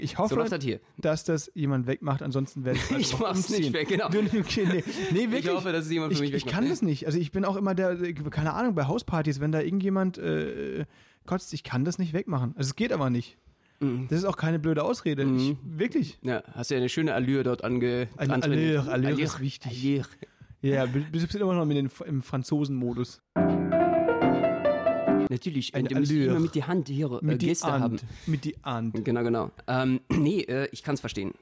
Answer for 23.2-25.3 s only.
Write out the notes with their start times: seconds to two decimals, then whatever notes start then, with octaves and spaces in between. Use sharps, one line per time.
23.36 F2 D3 G3 E4
23.72 E4
23.80 F4
23.93 E4
24.08 A#4
24.21 C3 F3 A#3 D4 F5
24.43 E5
24.65 D5
24.86 E5
25.07 D3 G3 D4 E5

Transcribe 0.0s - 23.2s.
Ich hoffe, So das hier. dass das jemand wegmacht, ansonsten werde ich Ich mach's nicht weg, genau. Okay, nee, nee, wirklich. Ich hoffe, dass es jemand für ich, mich Ich wegmacht. kann das nicht. Also ich bin auch immer der, keine Ahnung, bei Hauspartys, wenn da irgendjemand äh, kotzt, ich kann das nicht wegmachen. Also es geht aber nicht. Mhm. Das ist auch keine blöde Ausrede. Ich, wirklich. Ja, hast ja eine schöne Allure dort ange trainiert. Allure, Allure ist wichtig. Allure. Ja, du bist immer noch mit den, im Franzosen-Modus.